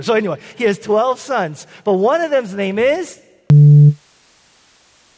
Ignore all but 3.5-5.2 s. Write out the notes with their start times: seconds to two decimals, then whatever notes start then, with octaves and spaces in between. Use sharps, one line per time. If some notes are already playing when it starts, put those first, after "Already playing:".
Already playing: D3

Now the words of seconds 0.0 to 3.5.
So anyway, he has 12 sons, but one of them's name is